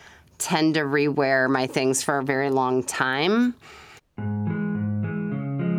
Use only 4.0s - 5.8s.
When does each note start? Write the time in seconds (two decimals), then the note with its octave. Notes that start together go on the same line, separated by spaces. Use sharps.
4.18 G#2
4.47 E3 G#3
4.75 G#2
5.03 E3 G#3
5.32 C#3
5.59 F3 G#3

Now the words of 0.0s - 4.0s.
tend to rewear my things for a very long time,